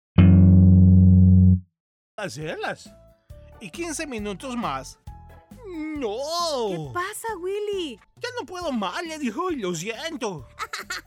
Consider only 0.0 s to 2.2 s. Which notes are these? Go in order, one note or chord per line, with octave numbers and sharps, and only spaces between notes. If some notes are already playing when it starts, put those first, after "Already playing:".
F#2 E3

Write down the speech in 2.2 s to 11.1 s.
hacerlas. Y 15 minutos más. ¡No! ¿Qué pasa, Willy? Ya no puedo más, le dijo, y lo siento.